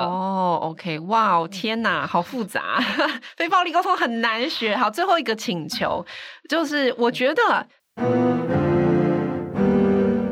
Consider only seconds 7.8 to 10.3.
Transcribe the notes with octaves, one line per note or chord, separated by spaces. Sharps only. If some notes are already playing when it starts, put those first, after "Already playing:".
A#2 E3 B3
G1 F2 G#2 D3 F3 C4
G#1 D#2 G3 A#3 B3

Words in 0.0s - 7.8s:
哦，OK，哇哦，天哪，好复杂，非暴力沟通很难学。好，最后一个请求就是，我觉得。